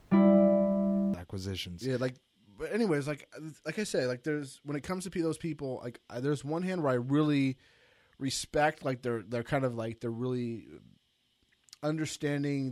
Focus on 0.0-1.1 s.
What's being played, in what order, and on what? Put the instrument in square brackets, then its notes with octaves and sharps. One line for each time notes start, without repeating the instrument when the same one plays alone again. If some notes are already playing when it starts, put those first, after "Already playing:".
[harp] G3 E4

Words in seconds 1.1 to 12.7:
acquisitions. yeah, like. But anyways, like like I say, like there's when it comes to those people, like I- there's one hand where I really respect, like they're they're kind of like they're really understanding